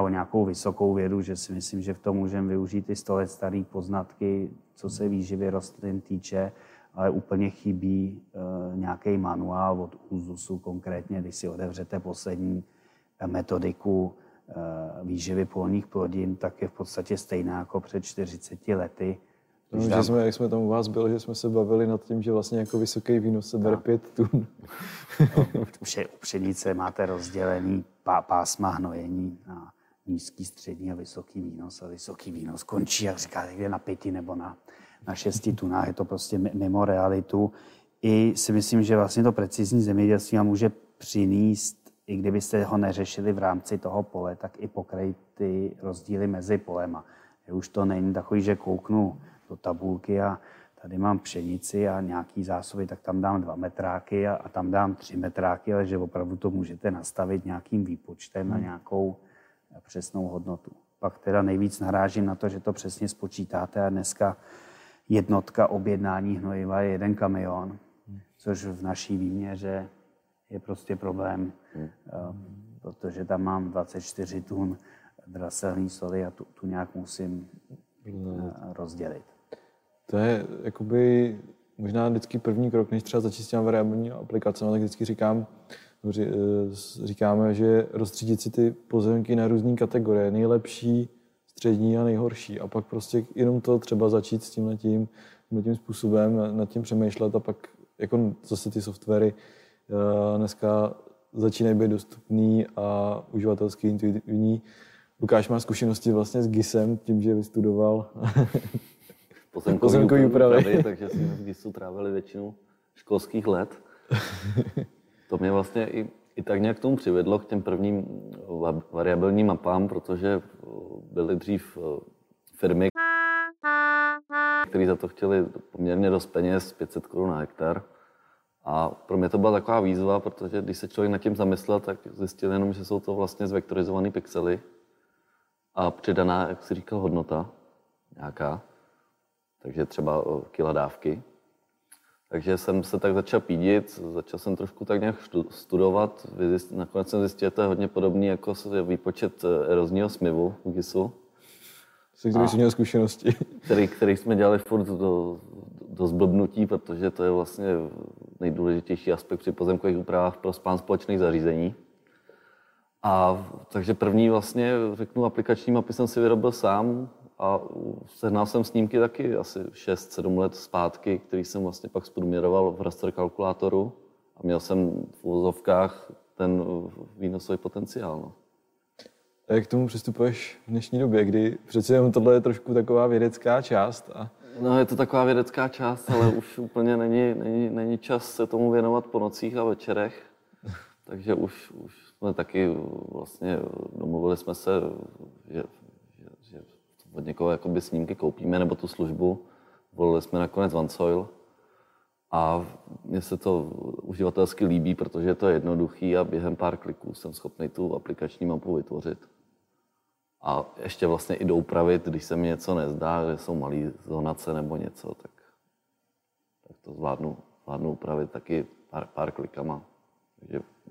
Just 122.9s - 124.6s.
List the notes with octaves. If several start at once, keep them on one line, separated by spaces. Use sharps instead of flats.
E4
D4
D4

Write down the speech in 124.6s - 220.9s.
které za to chtěli poměrně dost peněz, 500 korun na hektar. A pro mě to byla taková výzva, protože když se člověk nad tím zamyslel, tak zjistil jenom, že jsou to vlastně zvektorizované pixely a přidaná, jak si říkal, hodnota nějaká takže třeba kila dávky. Takže jsem se tak začal pídit, začal jsem trošku tak nějak studovat. Nakonec jsem zjistil, že to je hodně podobný jako výpočet eh, erozního smivu u GISu. Se kterým jsi měl zkušenosti. Který, který jsme dělali furt do, do zblbnutí, protože to je vlastně nejdůležitější aspekt při pozemkových úpravách pro spán společných zařízení. A takže první vlastně, řeknu, aplikační mapy jsem si vyrobil sám, a sehnal jsem snímky taky asi 6-7 let zpátky, který jsem vlastně pak zprůměroval v raster kalkulátoru a měl jsem v uvozovkách ten výnosový potenciál. No. A jak k tomu přistupuješ v dnešní době, kdy přece jenom tohle je trošku taková vědecká část? A... No, je to taková vědecká část, ale už úplně není, není, není čas se tomu věnovat po nocích a večerech. Takže už, už jsme taky vlastně domluvili jsme se, že od někoho jakoby snímky koupíme nebo tu službu. Volili jsme nakonec OneSoil a mně se to uživatelsky líbí, protože je to jednoduchý a během pár kliků jsem schopný tu aplikační mapu vytvořit. A ještě vlastně i doupravit, když se mi něco nezdá, že jsou malé zonace nebo něco, tak, tak to zvládnu, zvládnu upravit taky pár, pár klikama. Takže